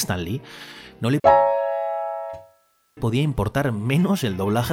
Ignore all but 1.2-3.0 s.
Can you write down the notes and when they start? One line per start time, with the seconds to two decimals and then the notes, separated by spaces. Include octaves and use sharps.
1.24 C#5 E5 G#5 A#5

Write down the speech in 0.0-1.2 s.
Stanley, no le